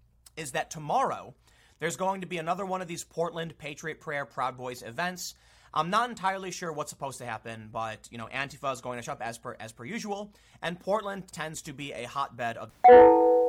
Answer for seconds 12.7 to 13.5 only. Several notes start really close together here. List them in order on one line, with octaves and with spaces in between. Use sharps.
F#5 B4 E4 A4 A5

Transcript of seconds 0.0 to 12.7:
is that tomorrow there's going to be another one of these Portland Patriot Prayer Proud Boys events. I'm not entirely sure what's supposed to happen, but you know, Antifa is going to show up as per as per usual, and Portland tends to be a hotbed of